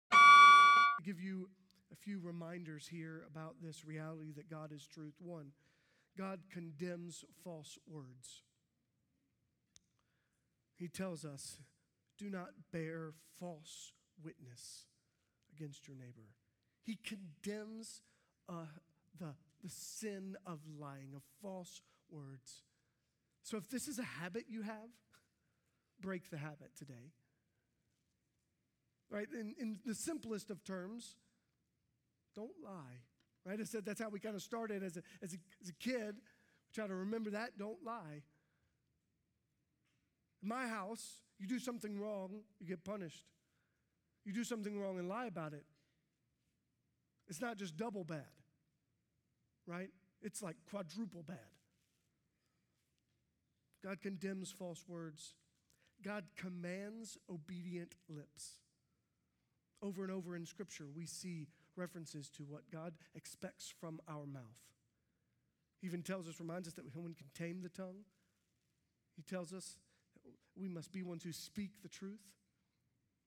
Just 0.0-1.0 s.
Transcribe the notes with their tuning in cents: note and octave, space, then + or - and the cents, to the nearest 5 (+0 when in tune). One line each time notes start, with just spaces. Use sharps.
F5 +40 D6 -35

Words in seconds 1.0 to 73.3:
to give you a few reminders here about this reality that God is truth. One, God condemns false words. He tells us, do not bear false witness against your neighbor. He condemns uh, the, the sin of lying, of false words. So if this is a habit you have, break the habit today right? In, in the simplest of terms, don't lie, right? I said that's how we kind of started as a, as a, as a kid. We try to remember that, don't lie. In my house, you do something wrong, you get punished. You do something wrong and lie about it. It's not just double bad, right? It's like quadruple bad. God condemns false words. God commands obedient lips. Over and over in Scripture, we see references to what God expects from our mouth. He even tells us, reminds us that no one can tame the tongue. He tells us we must be ones who speak the truth.